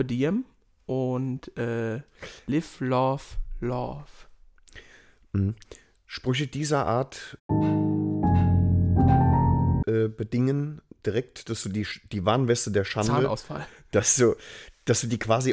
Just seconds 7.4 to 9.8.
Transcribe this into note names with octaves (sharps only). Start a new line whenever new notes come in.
G#2 D#3 F#3 A5
F#1 F2 C3 G#5
F1 E2 C3 G5
G5
A5
A#5